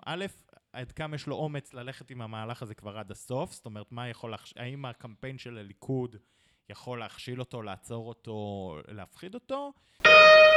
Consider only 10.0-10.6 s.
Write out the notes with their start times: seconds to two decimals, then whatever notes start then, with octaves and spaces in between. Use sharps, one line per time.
10.06 D#5